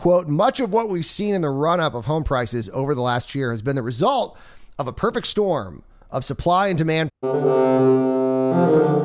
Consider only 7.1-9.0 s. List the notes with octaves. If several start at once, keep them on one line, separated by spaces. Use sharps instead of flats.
C3
D3
C3
C3
F3
D#3
D3